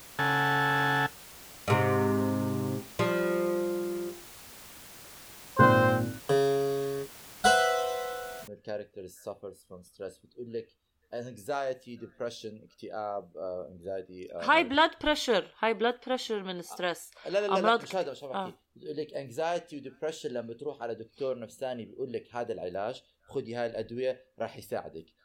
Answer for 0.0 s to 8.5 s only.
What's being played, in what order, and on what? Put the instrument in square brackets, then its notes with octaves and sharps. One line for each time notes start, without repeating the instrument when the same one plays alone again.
[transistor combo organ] C#3 A4 F#5 G#5 A5 E6
[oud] G#2 C3
F3 G3
[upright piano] G#1 A#2 F#6 [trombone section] C4 C5
[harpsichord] C#3
B4 C5 E5 F#5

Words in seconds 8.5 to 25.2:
من ال characters suffers from stress بتقول لك anxiety depression اكتئاب uh, high blood pressure high blood pressure من ال stress لا لا لا, لا أمراض مش هذا مش عم آه. بحكي بتقول لك anxiety و depression لما تروح على دكتور نفساني بيقول لك هذا العلاج خذي هاي الأدوية راح يساعدك